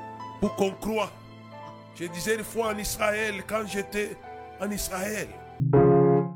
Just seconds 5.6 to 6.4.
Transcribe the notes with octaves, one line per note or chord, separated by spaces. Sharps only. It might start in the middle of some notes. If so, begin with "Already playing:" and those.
Already playing: C3 D#3
C#3 F3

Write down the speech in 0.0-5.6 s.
pour qu'on croit. Je disais une fois en Israël, quand j'étais en Israël,